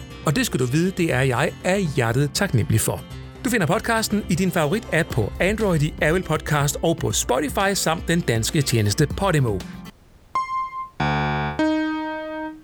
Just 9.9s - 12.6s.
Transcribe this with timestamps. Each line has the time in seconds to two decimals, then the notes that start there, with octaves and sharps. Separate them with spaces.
10.35 C6
11.00 D2
11.59 D#4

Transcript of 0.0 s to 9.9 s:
Og det skal du vide, det er jeg af hjertet taknemmelig for. Du finder podcasten i din favorit-app på Android i Apple Podcast og på Spotify samt den danske tjeneste Podimo.